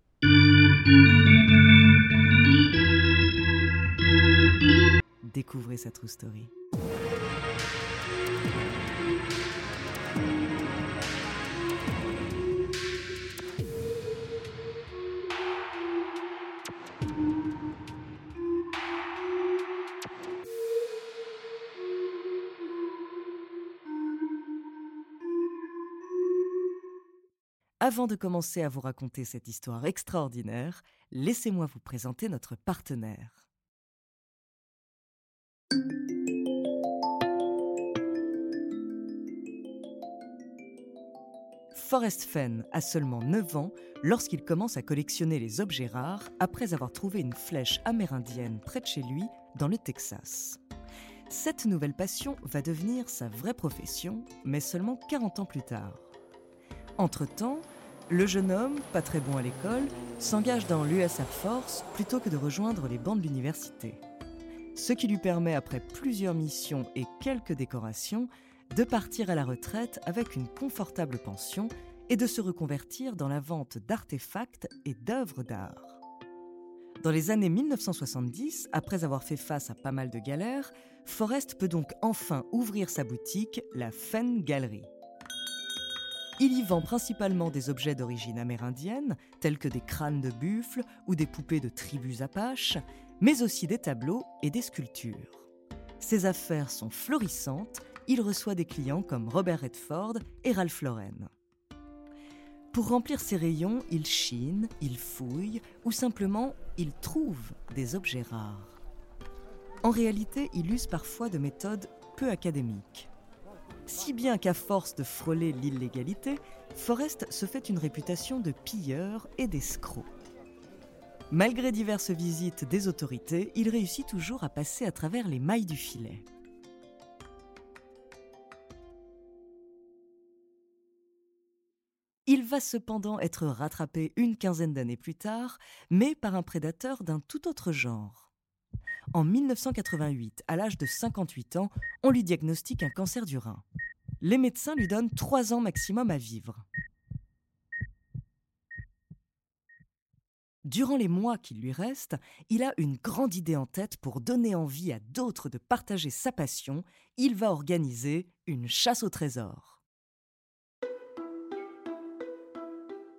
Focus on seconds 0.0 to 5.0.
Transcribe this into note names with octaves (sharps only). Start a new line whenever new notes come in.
G2 D3 D4
G2 D3 C#4
A#3
A3
G2 D3 A3
G2 D3 A3
A#3
C#4
D4
F2 E3 E4
F2 E3
F2 E3 E4
F2 E3 D4
E4
F4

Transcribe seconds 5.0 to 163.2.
découvrez sa true story. Avant de commencer à vous raconter cette histoire extraordinaire, laissez-moi vous présenter notre partenaire. Forrest Fenn a seulement 9 ans lorsqu'il commence à collectionner les objets rares après avoir trouvé une flèche amérindienne près de chez lui dans le Texas. Cette nouvelle passion va devenir sa vraie profession, mais seulement 40 ans plus tard. Entre-temps, le jeune homme, pas très bon à l'école, s'engage dans l'US Air Force plutôt que de rejoindre les bancs de l'université. Ce qui lui permet, après plusieurs missions et quelques décorations, de partir à la retraite avec une confortable pension et de se reconvertir dans la vente d'artefacts et d'œuvres d'art. Dans les années 1970, après avoir fait face à pas mal de galères, Forrest peut donc enfin ouvrir sa boutique, la Fenn Gallery. Il y vend principalement des objets d'origine amérindienne, tels que des crânes de buffle ou des poupées de tribus apaches, mais aussi des tableaux et des sculptures. Ses affaires sont florissantes, il reçoit des clients comme Robert Redford et Ralph Lauren. Pour remplir ses rayons, il chine, il fouille ou simplement il trouve des objets rares. En réalité, il use parfois de méthodes peu académiques si bien qu'à force de frôler l'illégalité, Forrest se fait une réputation de pilleur et d'escroc. Malgré diverses visites des autorités, il réussit toujours à passer à travers les mailles du filet. Il va cependant être rattrapé une quinzaine d'années plus tard, mais par un prédateur d'un tout autre genre. En 1988, à l'âge de 58 ans, on lui diagnostique un cancer du rein les médecins lui donnent trois ans maximum à vivre. Durant les mois qui lui restent, il a une grande idée en tête pour donner envie à d'autres de partager sa passion. Il va organiser une chasse au trésor.